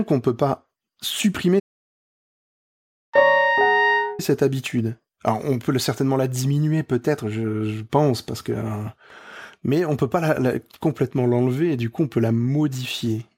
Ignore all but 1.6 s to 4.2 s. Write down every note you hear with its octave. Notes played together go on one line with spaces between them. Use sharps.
C#5 D5 A#5 C#6
G#4 F#5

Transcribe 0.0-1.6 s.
qu'on peut pas supprimer